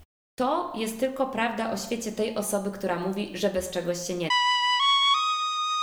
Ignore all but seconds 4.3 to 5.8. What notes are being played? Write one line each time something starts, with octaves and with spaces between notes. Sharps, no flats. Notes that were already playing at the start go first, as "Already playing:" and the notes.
Already playing: B5
C#6
D#6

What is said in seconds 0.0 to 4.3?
to jest tylko prawda o świecie tej osoby, która mówi, że bez czegoś się nie